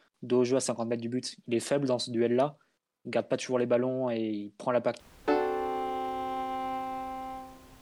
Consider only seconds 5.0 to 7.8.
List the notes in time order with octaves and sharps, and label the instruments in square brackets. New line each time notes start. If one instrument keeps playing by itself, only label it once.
[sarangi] C4 [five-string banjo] D4 F#4 A4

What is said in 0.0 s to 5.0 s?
dos au jeu à 50 mètres du but. Il est faible dans ce duel-là. Il ne garde pas toujours les ballons et il prend l'impact